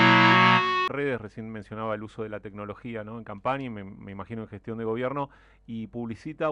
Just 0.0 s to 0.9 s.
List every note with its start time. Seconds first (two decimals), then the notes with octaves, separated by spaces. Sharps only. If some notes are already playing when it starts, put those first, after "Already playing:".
Already playing: B2 F#3 A#3 E4
0.30 F#4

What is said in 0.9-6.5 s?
redes, recién mencionaba el uso de la tecnología ¿no? en campaña y me, me imagino en gestión de gobierno, y publicita